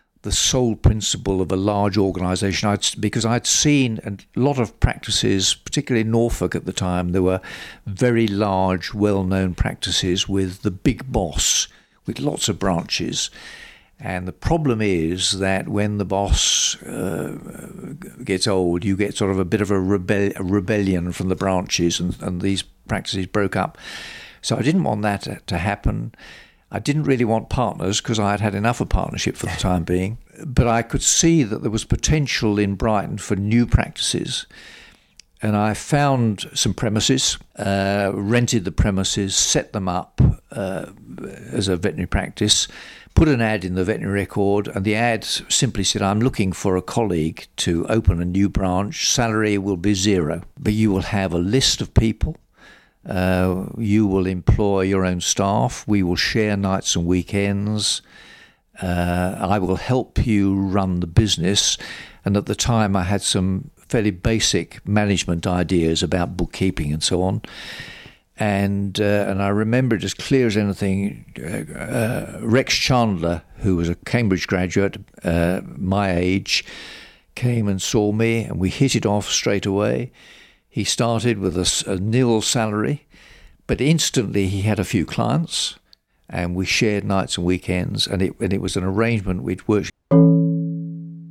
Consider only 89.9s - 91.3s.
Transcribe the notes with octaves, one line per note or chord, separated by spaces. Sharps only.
E3 C#4 A4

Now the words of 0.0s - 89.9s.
the sole principle of a large organisation. I'd, because I'd seen a lot of practices, particularly in Norfolk at the time, there were very large, well-known practices with the big boss with lots of branches. And the problem is that when the boss uh, gets old, you get sort of a bit of a, rebel- a rebellion from the branches, and, and these practices broke up. So I didn't want that to happen. I didn't really want partners because I had had enough of partnership for the time being. But I could see that there was potential in Brighton for new practices. And I found some premises, uh, rented the premises, set them up uh, as a veterinary practice, put an ad in the veterinary record, and the ad simply said, I'm looking for a colleague to open a new branch. Salary will be zero, but you will have a list of people uh, you will employ your own staff. We will share nights and weekends. Uh, I will help you run the business. And at the time, I had some fairly basic management ideas about bookkeeping and so on. And uh, and I remember it as clear as anything. Uh, uh Rex Chandler, who was a Cambridge graduate, uh, my age, came and saw me, and we hit it off straight away. He started with a, a nil salary, but instantly he had a few clients and we shared nights and weekends, and it and it was an arrangement which worked